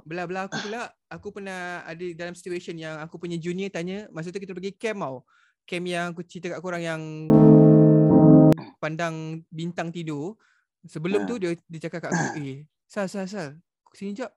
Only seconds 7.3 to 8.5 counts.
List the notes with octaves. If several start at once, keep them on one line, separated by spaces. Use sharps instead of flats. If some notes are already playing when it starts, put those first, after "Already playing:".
Already playing: D#3 A3 C4 D#4
D#3 A3 C4 D#4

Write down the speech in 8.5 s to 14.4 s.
pandang bintang tidur. Sebelum Ah. tu dia dia cakap kat aku, eh Sal, Sal, Sal. Sini jap.